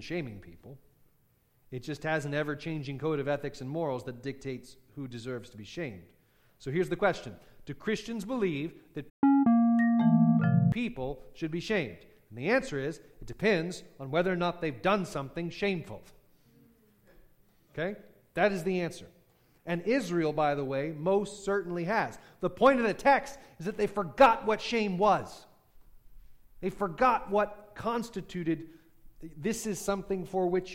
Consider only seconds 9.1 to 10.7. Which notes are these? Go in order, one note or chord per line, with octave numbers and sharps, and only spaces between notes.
C#4
A#3
A#6
E3 A3
A#2 C#3 F3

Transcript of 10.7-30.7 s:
people should be shamed? And the answer is it depends on whether or not they've done something shameful. Okay? That is the answer. And Israel, by the way, most certainly has. The point of the text is that they forgot what shame was. They forgot what constituted this is something for which